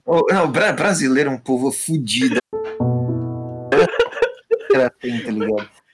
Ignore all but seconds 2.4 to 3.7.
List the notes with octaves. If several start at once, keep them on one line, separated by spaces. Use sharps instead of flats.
A4
B2
E4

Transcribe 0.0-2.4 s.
não, brasileiro é um povo fudido.